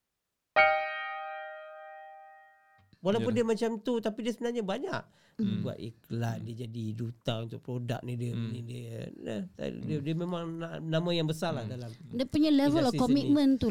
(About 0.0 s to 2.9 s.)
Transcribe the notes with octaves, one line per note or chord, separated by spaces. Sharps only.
D#5 G5 F6 C#7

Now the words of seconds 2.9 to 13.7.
Walaupun Yalah. dia macam tu tapi dia sebenarnya banyak. Mm. Buat iklan dia jadi duta untuk produk ni dia Hmm. ni dia. Dia, dia, dia memang na- nama yang besar lah dalam Dia punya level of commitment tu